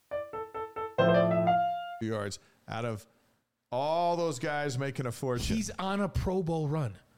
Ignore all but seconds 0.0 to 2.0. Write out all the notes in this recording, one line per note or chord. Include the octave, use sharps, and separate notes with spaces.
D5
A4
A4
A4
A2 F3 A3 C5
C5
D5
E5
F5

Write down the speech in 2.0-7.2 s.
yards out of all those guys making a fortune. He's on a Pro Bowl run